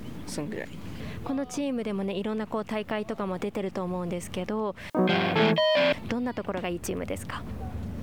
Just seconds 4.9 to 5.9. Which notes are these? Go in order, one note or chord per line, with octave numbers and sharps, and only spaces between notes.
F#3 B3 D#4
G2 F3 G3 F5 F#5
E3 G#3 A3 A4
D#5 B5
F2 C4 D5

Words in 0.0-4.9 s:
そんぐらい。このチームでもねいろんなこう大会とかも出てると思うんですけど